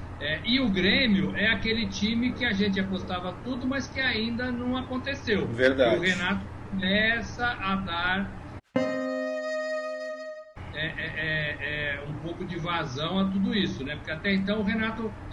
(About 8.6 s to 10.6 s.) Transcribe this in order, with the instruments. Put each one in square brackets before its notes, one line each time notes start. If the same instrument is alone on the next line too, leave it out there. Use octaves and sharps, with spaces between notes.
[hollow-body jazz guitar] C4 [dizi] D#5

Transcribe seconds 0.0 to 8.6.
É, e o Grêmio é aquele time que a gente apostava tudo, mas que ainda não aconteceu. Verdade. O Renato começa a dar